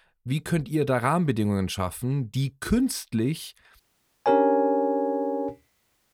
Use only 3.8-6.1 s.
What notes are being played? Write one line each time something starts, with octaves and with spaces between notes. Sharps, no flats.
C#4 D4 G4 A#4 C#5 G#5